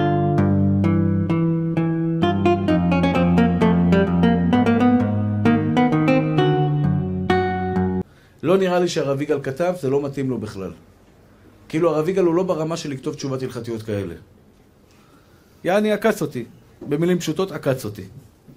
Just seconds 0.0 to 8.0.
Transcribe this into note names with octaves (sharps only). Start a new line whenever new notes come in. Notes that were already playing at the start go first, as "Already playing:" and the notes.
Already playing: G2 D3 F4
G2
E3
E3
E3
G2 F4
F4
F2 D#4
C#4
C#4
F2 C4
A#3
F2 A3
G3
F2
A#3
G#2 B3
A#3
B3
G#2
D#3 A#3
B3
D#3
C4
D3 F#4
F#2
F#2 F#4
F#2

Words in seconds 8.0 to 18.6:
לא נראה לי שהרב יגאל כתב, זה לא מתאים לו בכלל. כאילו הרב יגאל הוא לא ברמה של לכתוב תשובת הלכתיות כאלה. יעני עקץ אותי. במילים פשוטות, עקץ אותי.